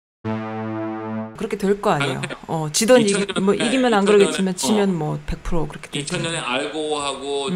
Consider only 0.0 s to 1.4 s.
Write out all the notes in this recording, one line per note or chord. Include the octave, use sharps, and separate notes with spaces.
A2